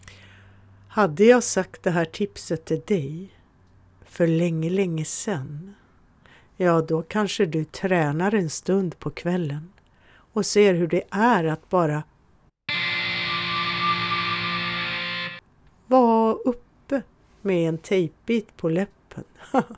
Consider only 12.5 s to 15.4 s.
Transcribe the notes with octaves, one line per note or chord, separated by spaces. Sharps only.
F3 D4
D6